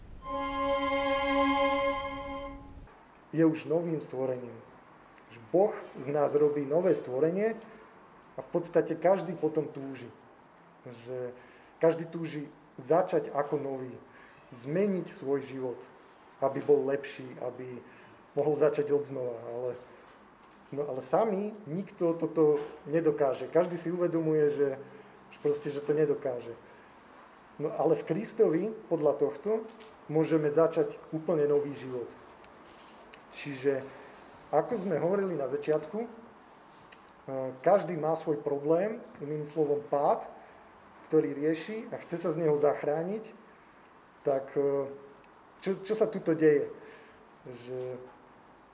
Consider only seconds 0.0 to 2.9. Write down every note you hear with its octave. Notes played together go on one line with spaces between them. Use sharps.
C#4 C6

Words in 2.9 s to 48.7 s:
je už novým stvorením. Boh z nás robí nové stvorenie, a v podstate každý potom túži. Že každý túži začať ako nový, zmeniť svoj život, aby bol lepší, aby mohol začať od znova. Ale, no ale sami nikto toto nedokáže. Každý si uvedomuje, že, že, proste, že to nedokáže. No ale v Kristovi, podľa tohto, môžeme začať úplne nový život. Čiže, ako sme hovorili na začiatku, každý má svoj problém, iným slovom pád, ktorý rieši a chce sa z neho zachrániť, tak e, čo, čo sa tuto deje? Že